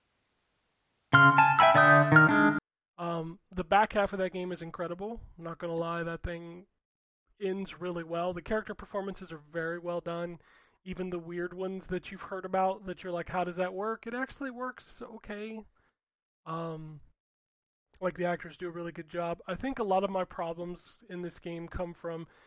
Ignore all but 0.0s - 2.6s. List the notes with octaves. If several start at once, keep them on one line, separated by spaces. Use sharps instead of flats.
C#3 C6 F6
G#5 A5
E5 G5 G#5 B5 E6
D3 D5 E5 D#6 G6
D#3 F6
G#3 D4